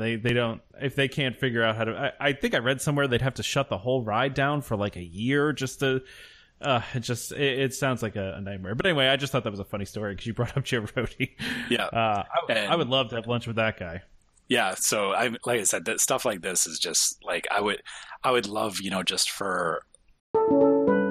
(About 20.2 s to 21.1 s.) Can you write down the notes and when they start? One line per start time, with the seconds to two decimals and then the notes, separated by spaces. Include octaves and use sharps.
20.35 A4
20.48 C#4 E4
20.61 A4
20.87 G3 B4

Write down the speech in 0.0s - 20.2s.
They, they don't, if they can't figure out how to, I, I think I read somewhere they'd have to shut the whole ride down for like a year just to, uh, it just, it, it sounds like a, a nightmare. But anyway, I just thought that was a funny story because you brought up Joe Rohde. yeah. Uh, I, And- I would love to have lunch with that guy. yeah. So, I, like I said, that stuff like this is just like, I would, I would love, you know, just for